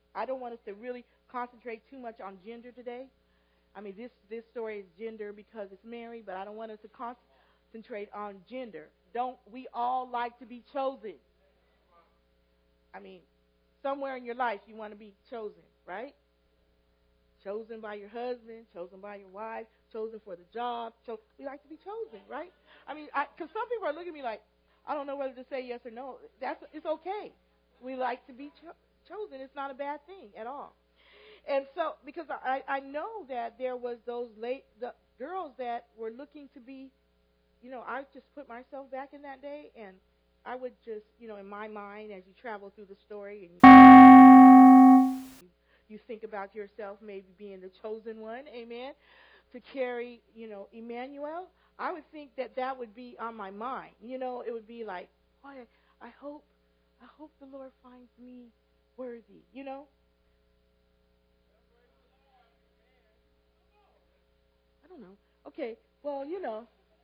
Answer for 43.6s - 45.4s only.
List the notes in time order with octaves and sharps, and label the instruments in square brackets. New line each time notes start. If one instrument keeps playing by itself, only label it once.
[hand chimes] C4 F#5 G5 C#6 A#6 C#7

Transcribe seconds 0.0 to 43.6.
I don't want us to really concentrate too much on gender today. I mean, this this story is gender because it's Mary, but I don't want us to concentrate on gender. Don't we all like to be chosen? I mean, somewhere in your life you want to be chosen, right? Chosen by your husband, chosen by your wife, chosen for the job. We like to be chosen, right? I mean, because some people are looking at me like, I don't know whether to say yes or no. That's it's okay. We like to be cho- chosen. It's not a bad thing at all. And so, because I I know that there was those late the girls that were looking to be, you know, I just put myself back in that day, and I would just, you know, in my mind as you travel through the story and